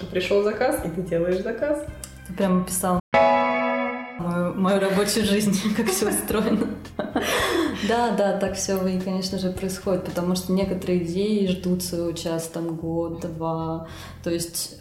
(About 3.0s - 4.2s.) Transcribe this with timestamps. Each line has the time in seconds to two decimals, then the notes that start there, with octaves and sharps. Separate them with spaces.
3.14 B3 C#5 E5 G#5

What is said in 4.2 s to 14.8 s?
мою, мою рабочую жизнь, как все устроено. Да, да, так все и, конечно же, происходит, потому что некоторые идеи ждут своего часа, там, год, два. То есть